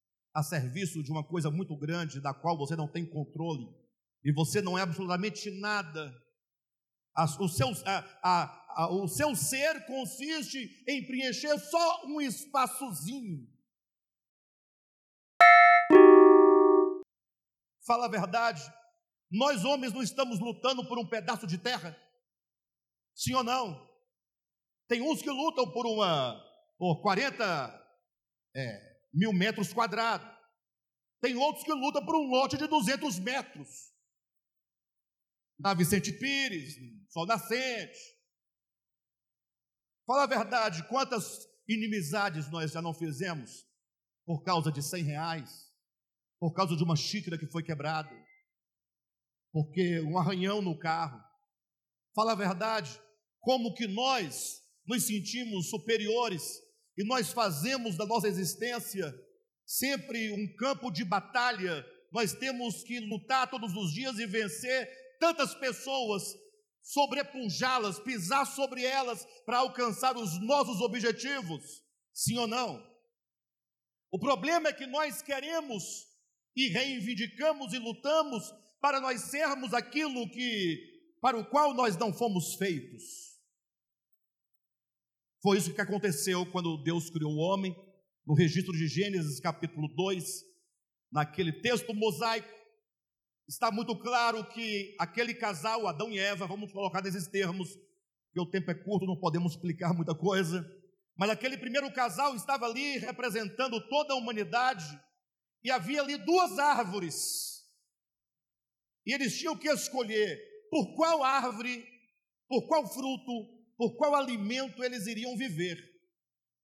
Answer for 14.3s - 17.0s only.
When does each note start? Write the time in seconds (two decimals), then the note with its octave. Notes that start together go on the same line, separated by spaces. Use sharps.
15.41 F5 E6 A6 A#6 C7 C#7
15.90 D#4 F#4 G4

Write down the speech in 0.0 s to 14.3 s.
a serviço de uma coisa muito grande da qual você não tem controle e você não é absolutamente nada. O seu, a, a, o seu ser consiste em preencher só um espaçozinho.